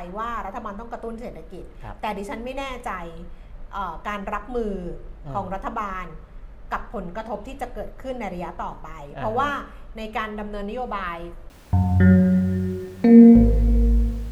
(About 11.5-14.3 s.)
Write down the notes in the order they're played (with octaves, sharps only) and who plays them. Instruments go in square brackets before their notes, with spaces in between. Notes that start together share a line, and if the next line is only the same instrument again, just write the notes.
[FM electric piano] F#2
F#3
A#3
G#1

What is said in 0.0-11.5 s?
ว่ารัฐบาลต้องกระตุ้นเศรษฐกิจครับแต่ดิฉันไม่แน่ใจเอ่อการรับมืออมของรัฐบาลกับผลกระทบที่จะเกิดขึ้นในระยะต่อไปอ่าเพราะว่าในการดำเนินนโยบาย